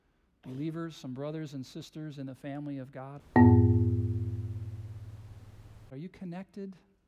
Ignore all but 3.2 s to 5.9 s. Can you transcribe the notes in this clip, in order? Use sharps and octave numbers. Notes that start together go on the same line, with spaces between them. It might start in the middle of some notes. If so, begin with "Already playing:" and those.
F#2 A2 B3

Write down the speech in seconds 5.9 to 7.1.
Are you connected?